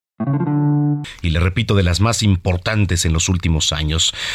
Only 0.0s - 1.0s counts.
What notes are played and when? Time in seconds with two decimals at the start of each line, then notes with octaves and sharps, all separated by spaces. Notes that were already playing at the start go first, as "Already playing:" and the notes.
0.20 A2
0.27 C#3
0.33 D3
0.40 F3
0.47 D3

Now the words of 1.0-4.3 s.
y le repito de las más importantes en los últimos años.